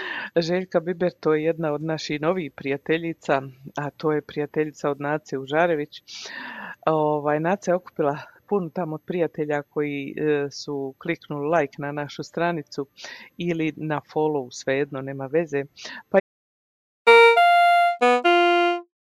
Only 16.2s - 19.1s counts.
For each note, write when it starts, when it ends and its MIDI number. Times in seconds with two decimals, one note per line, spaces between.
17.07 17.31 70
17.37 17.90 77
18.02 18.16 59
18.25 18.75 65